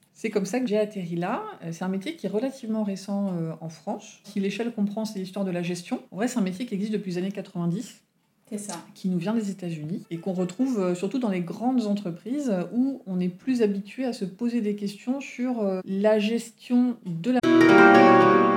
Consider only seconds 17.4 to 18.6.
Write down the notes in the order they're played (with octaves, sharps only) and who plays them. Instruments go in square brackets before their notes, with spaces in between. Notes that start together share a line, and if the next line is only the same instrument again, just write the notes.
[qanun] B2 E4
A#4
G3 A#3
C5
B2 C#5
G3 A#3